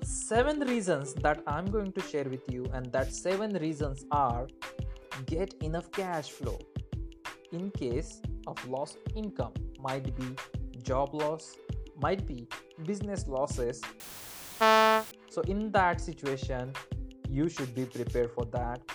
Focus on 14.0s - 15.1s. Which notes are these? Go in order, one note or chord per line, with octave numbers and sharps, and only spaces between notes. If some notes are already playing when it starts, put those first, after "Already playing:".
A3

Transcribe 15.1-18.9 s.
So in that situation you should be prepared for that